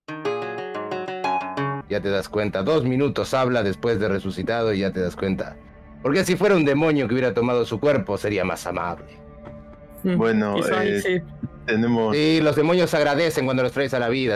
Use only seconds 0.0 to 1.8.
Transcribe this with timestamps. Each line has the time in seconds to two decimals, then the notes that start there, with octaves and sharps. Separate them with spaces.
0.08 D#3
0.25 A#2 G#4
0.42 F#3
0.58 F#3
0.74 G#2
0.91 F#3
1.08 F#3
1.24 F#2 G#5
1.41 F#2
1.57 C#3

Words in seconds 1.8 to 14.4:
Ya te das cuenta. Dos minutos habla después de resucitado y ya te das cuenta. Porque si fuera un demonio que hubiera tomado su cuerpo, sería más amable. Mm, bueno, eh, sí. tenemos... Sí, los demonios agradecen cuando los traes a la vida.